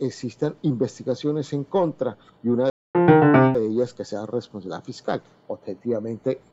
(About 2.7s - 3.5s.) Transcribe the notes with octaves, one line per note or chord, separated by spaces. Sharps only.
F3
D#3
D3
C3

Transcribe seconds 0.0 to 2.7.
existan investigaciones en contra y una